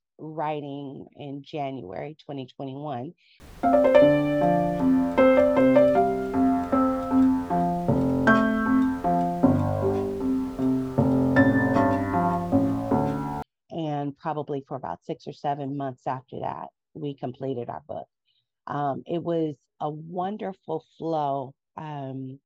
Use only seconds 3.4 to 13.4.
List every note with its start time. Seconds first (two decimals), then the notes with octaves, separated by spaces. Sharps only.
3.63 C4 F5
3.73 D5
3.84 C5
3.95 D5
4.02 D3
4.41 F3
4.80 F2
5.18 C4 C5
5.37 D5
5.56 C3 C5
5.76 D5
5.95 G3 F5
6.33 F2
6.72 C4
7.11 F2
7.50 F3
7.88 F1
8.27 A3 G6
8.66 F2
9.04 F3
9.43 G1
9.82 G3
10.20 F2
10.58 C3
10.98 F1
11.36 A1 A6
11.76 G2
12.13 F3
12.52 A1
12.91 D2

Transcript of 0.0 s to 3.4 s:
writing in January 2021